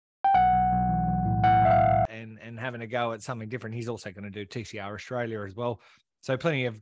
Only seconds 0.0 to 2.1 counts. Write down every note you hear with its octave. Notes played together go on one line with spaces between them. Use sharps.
G5
B1 F#5
B1
B1
E3
B1
A2
A2 F#5
B1 E5
F5
B1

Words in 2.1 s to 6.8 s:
and and having a go at something different. He's also going to do TCR Australia as well. So, plenty of